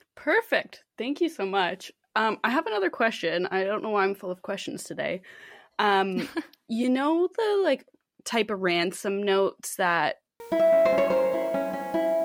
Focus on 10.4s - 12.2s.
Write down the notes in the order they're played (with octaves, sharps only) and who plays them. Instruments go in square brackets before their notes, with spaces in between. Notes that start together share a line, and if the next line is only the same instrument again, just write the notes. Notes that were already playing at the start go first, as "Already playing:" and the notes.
Already playing: [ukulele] A#4
E4
E5
C#4
C5
C#4
C#5
A#4 C5
E4
C#4
C#4
E4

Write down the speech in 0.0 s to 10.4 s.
Perfect. Thank you so much. Um, I have another question. I don't know why I'm full of questions today. Um, you know the like type of ransom notes that